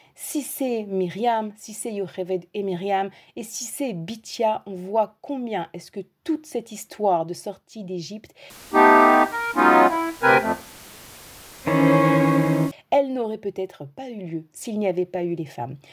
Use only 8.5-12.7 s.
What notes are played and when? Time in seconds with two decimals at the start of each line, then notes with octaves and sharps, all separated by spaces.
8.74 A3 B3 D#4 G4
9.32 A#4
9.56 F#3 G#3 B3 C#4 D#4 F4
9.90 E4
10.23 D2 C3 C4 A#4 B4 G#5
10.41 F2 A3
11.67 D#3 E3 C#4 C5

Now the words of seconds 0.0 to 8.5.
Si c'est Myriam, si c'est Yocheved et Myriam, et si c'est Bithia, on voit combien est-ce que toute cette histoire de sortie d'Égypte,